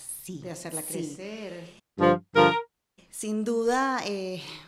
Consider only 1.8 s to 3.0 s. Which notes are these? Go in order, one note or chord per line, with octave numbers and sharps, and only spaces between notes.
G2 D3 F3
G2 D3 F3 A#4